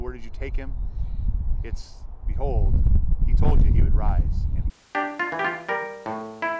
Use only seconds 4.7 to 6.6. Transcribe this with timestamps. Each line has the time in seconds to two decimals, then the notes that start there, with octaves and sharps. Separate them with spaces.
4.95 D4 G4
5.20 F4
5.32 E3
5.39 G4
5.45 F4
5.69 G3 A#4
6.06 A2
6.42 E4